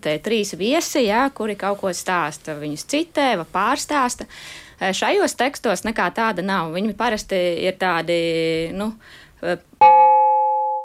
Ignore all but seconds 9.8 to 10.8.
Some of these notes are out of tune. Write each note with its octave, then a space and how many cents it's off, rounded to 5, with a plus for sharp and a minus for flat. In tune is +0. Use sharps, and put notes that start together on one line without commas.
C5 +0 G#5 +40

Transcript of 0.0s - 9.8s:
Te trīs viesi, jā, kuri kaut ko stāsta, viņus citē vai pārstāsta. Eh, šajos tekstos nekā tāda nav. Viņi parasti ir tādi, nu, eh,